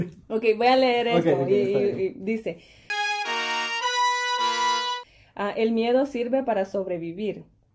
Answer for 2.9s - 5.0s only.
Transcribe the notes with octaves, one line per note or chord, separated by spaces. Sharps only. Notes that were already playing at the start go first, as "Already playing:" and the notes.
Already playing: G#4 G#5
A#3 D#4 F#4 A#4 A#5
B4 B5
A#3 F4 B4 B5